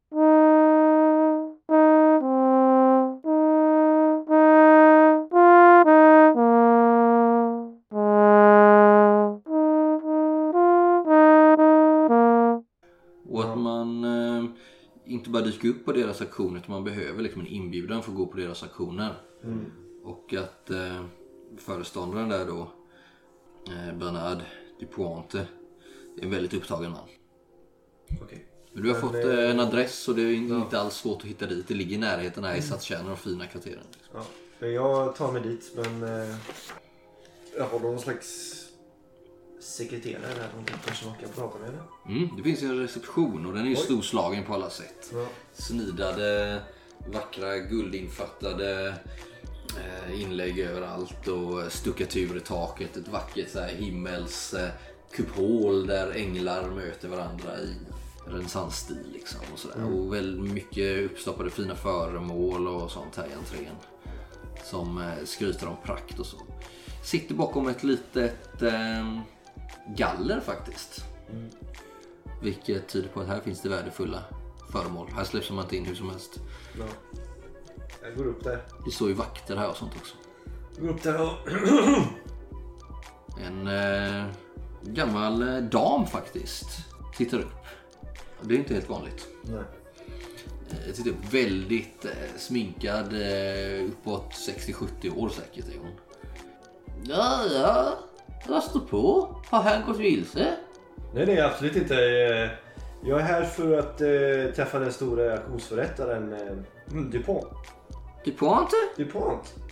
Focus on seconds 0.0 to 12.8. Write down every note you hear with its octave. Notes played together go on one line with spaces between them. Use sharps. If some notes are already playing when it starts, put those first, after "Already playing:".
D#4
D#4
C4
D#4
D#4
F4
D#4
A#3
G#3
D#4
D#4
F4
D#4
D#4
A#3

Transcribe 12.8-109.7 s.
Och att man eh, inte bara dyker upp på deras auktioner utan man behöver liksom en inbjudan för att gå på deras auktioner. Och att eh, föreståndaren där då, eh, Bernard Dupointe, är en väldigt upptagen man. Okej. Men du har Men, fått eh, en eh, adress och det är inte alls svårt att hitta dit. Det ligger i närheten här i stadskärnan och fina kvarteren. Liksom. Ja. Jag tar mig dit men eh, jag har någon slags sekreterare där. Någon kanske man kan prata med? Mm, det finns en reception och den är ju storslagen på alla sätt. Ja. Snidade, vackra, guldinfattade eh, inlägg överallt och stuckatur i taket. Ett vackert så här, himmels eh, kupol där änglar möter varandra i renässansstil. Liksom, och, sådär. och väldigt mycket uppstoppade fina föremål och sånt här i entrén. Som eh, skryter om prakt och så. Sitter bakom ett litet eh, galler faktiskt. Vilket tyder på att här finns det värdefulla föremål. Här släpps man inte in hur som helst. Ja. Jag går upp där. Det står ju vakter här och sånt också. Jag går upp där och... En eh, gammal eh, dam faktiskt tittar upp. Det är inte helt vanligt. Nej. Eh, tittar upp väldigt eh, sminkad, eh, uppåt 60-70 år säkert är hon. Ja, ja, vad står på? Har han gått vilse? Nej, nej absolut inte. Eh, Jag är här för att eh, träffa den stora auktionsförrättaren eh, DuPont. DuPont? DuPont,